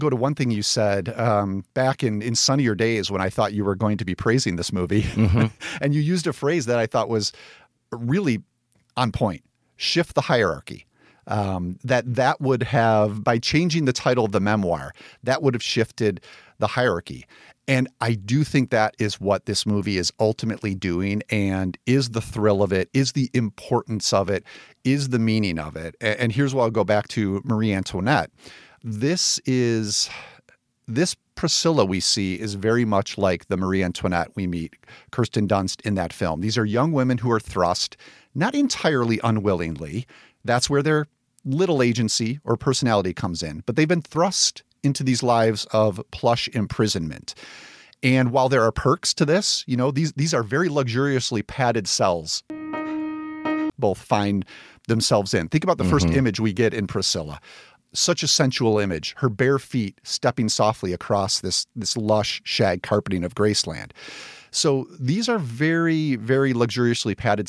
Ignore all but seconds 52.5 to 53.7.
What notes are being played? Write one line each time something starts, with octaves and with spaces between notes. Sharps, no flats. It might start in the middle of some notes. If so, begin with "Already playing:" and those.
Already playing: D#4
D#4
D#4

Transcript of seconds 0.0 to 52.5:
go to one thing you said um, back in, in sunnier days when I thought you were going to be praising this movie. Mm-hmm. and you used a phrase that I thought was really on point shift the hierarchy. Um, that that would have by changing the title of the memoir that would have shifted the hierarchy and I do think that is what this movie is ultimately doing and is the thrill of it, is the importance of it, is the meaning of it. And here's why I'll go back to Marie Antoinette. This is this Priscilla we see is very much like the Marie Antoinette we meet, Kirsten Dunst in that film. These are young women who are thrust, not entirely unwillingly. That's where their little agency or personality comes in, but they've been thrust into these lives of plush imprisonment. And while there are perks to this, you know, these these are very luxuriously padded cells